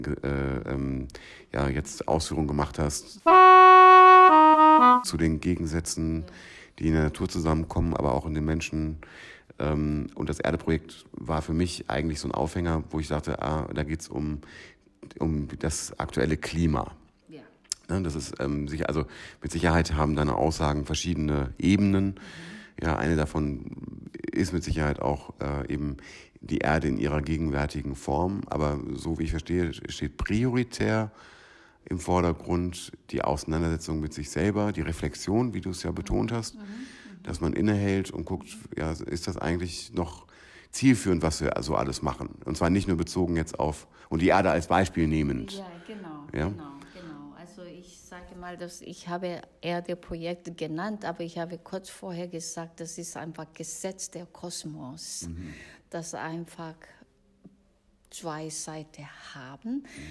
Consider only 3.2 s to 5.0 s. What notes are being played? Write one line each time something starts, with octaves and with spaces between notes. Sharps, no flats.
E4
F#4
D#4
D#4
B3